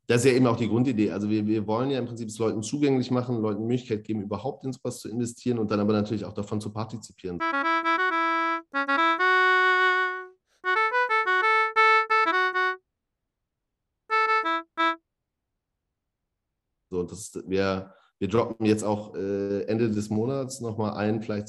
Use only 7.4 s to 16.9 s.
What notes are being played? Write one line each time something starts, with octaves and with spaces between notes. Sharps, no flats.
E4
C#4
E4
E4
F#4
E4
C#4
C#4
E4
F#4
F#4
A4
B4
A4
F#4
A4
A4
A4
E4
F#4
F#4
A4
A4
E4
E4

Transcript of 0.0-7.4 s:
Das ist ja eben auch die Grundidee. Also wir, wir wollen ja im Prinzip es Leuten zugänglich machen, Leuten die Möglichkeit geben, überhaupt in sowas zu investieren und dann aber natürlich auch davon zu partizipieren.